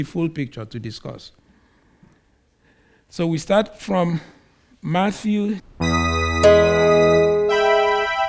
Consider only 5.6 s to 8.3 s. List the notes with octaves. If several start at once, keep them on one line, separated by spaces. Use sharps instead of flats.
E2 D#6 B6
G#3
E5 G5 B5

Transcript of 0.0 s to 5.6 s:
full picture to discuss. So we start from Matthew